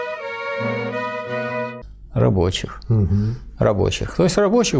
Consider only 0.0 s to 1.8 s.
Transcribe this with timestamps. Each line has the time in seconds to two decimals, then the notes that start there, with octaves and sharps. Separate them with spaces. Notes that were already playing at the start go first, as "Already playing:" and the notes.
Already playing: B4 D#5
0.22 A#4 C#5
0.57 A#2 G#3 B3
0.92 B4 D#5
1.27 B2 A#3 B4 D#5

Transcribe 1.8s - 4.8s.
рабочих. Рабочих. То есть рабочих